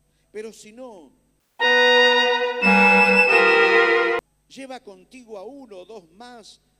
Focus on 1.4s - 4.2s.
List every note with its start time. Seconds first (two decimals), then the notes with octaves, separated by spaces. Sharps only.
1.60 B3 B4 A#5
2.62 G3 A#3 B4 G#5 E7
3.30 F4 G4 A#4 B4 D#6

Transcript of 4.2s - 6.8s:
lleva contigo a uno o dos más